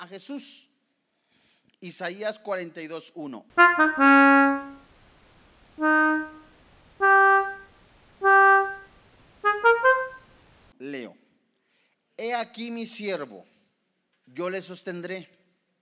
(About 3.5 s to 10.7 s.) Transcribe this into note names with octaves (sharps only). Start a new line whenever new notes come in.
F4
D#4
C#4
D#4
G4
G4
G#4
A#4
C5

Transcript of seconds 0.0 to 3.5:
a Jesús? Isaías 42.1,